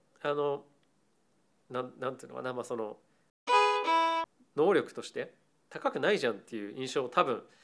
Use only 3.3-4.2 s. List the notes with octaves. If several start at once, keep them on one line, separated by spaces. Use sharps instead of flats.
G#4 B4
E4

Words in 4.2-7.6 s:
能力として高くないじゃんっていう印象を多分